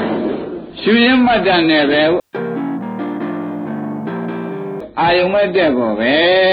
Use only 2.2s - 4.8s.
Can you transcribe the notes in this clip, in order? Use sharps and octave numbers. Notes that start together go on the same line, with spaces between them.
C#3 F3 A#3 G4 A#4
C#4 E4
A#2 G3 A#3
D4 F4
A2 F3 A3 D4 F4
G2 D3 A3
A#2 F3 A#3 E4 G4
E4 G4
E2 D3 G3